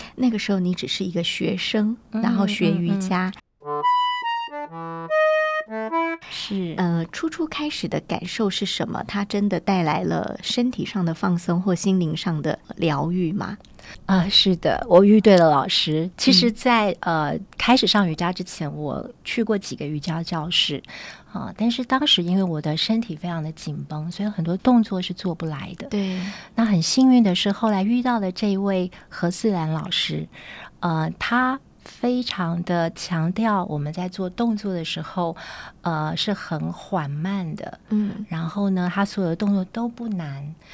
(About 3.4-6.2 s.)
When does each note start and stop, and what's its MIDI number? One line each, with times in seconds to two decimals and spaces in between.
3.63 3.81 50
3.83 4.21 83
4.23 4.47 82
4.50 4.65 62
4.68 5.06 52
5.10 5.60 75
5.69 5.87 57
5.91 6.14 64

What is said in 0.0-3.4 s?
那个时候你只是一个学生，嗯然后学瑜嗯嗯伽。